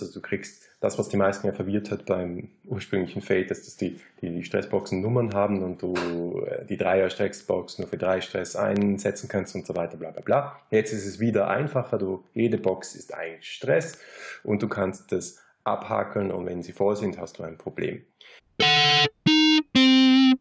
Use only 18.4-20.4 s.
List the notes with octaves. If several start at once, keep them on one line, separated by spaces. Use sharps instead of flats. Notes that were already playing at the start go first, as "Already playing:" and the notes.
A4 F#5
D#4
C4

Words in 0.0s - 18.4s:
Also du kriegst das, was die meisten ja verwirrt hat beim ursprünglichen Fate, ist, dass die, die Stressboxen Nummern haben und du äh, die Dreier-Stressbox nur für drei Stress einsetzen kannst und so weiter, bla bla bla. Jetzt ist es wieder einfacher. Du, jede Box ist eigentlich Stress und du kannst das abhakeln und wenn sie voll sind, hast du ein Problem.